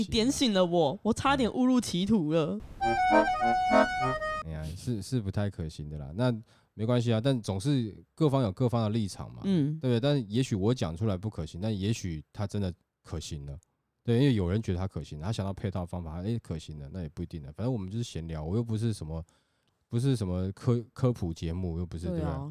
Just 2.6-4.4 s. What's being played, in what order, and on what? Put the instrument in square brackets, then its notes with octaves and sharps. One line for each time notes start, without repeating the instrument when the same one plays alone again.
[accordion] A#2 G5
F#5
A3 C4 D#4 G5
F#5
D#5
A#2 F#5
A3 C4 D#4
C3 D#5
D#5